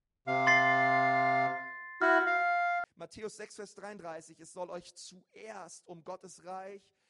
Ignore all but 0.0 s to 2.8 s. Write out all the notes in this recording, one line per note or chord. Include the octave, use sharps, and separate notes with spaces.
C3 F5
C6 A6 C7
E4 F#4 F6
F5